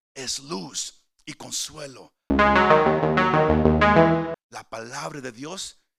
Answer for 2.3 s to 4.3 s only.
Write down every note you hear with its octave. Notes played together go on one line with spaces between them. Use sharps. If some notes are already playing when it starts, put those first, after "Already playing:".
Already playing: C#2
G#3
F#3
D#3
D#2
D#2
F#3
D#3
D#2
D#2
G#3
E3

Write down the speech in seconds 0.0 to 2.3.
es luz y consuelo.